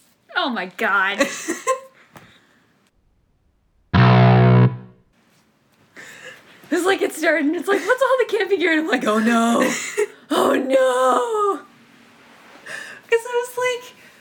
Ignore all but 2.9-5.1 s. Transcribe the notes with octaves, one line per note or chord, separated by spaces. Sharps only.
B1 F2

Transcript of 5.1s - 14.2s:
like it started and it's like, what's all the camping gear? And I'm like, oh no. oh no. Because I was like,